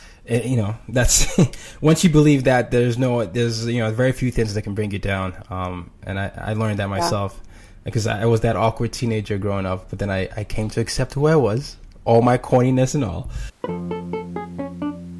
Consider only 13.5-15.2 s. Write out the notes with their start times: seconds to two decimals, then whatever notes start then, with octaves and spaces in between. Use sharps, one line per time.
13.64 B4
13.68 F2 F3 A4
13.91 A4
14.13 A4
14.36 G#4
14.59 C#4
14.82 D4